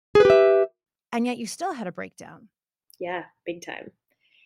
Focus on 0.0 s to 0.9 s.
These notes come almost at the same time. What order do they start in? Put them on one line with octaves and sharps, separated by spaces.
G#4 B4 G4 E5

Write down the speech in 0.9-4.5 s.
and yet you still had a breakdown. Yeah, big time.